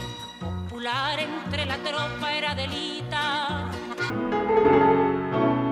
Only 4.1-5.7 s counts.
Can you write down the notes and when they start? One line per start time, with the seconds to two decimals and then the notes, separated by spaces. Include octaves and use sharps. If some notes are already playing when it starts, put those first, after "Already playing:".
Already playing: A2 G#3 B3
4.32 G#4
4.48 A4
4.57 G#4
4.65 F#2 C#3 F#3 C#4 A4
4.73 G#4
4.81 A4
5.31 B2 A3 C#4 E4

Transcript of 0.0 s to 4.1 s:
Popular entre la tropa era delita,